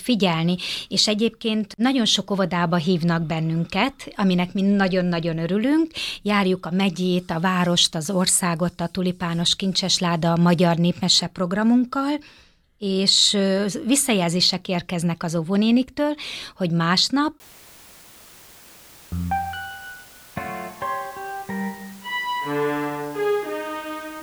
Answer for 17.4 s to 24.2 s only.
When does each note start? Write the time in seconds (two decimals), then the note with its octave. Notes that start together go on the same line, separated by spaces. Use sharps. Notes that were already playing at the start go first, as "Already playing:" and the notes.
19.12 F2
19.31 G5
19.53 F#6
20.37 F#3 A3 F4 F#4
20.82 G4 C#5 C6
21.17 G4
21.49 G3 A#4
22.04 B5
22.46 D3
23.16 G#4
23.48 D#4